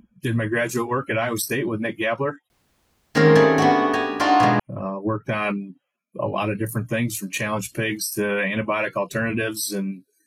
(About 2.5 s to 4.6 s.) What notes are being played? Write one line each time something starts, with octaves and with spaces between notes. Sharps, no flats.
D#3 G#3 A#3 C4 C#4 A#4
G3 A3 G#4
B3 D4 F#4
G4 G#5 A#5
D4 D#4 F4 F#4 D5
B2 G#3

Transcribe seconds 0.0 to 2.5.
did my graduate work at Iowa State with Nick Gabler.